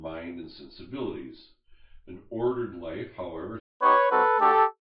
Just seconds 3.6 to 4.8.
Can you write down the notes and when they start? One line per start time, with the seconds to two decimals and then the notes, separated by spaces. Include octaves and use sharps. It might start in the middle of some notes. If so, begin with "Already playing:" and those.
3.81 B3 D#4 G4 B4 C#5
4.10 G3 C4 D#4 F#4 A4 B4
4.39 A3 D4 F#4 G4 A4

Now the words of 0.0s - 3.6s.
mind and sensibilities. An ordered life, however,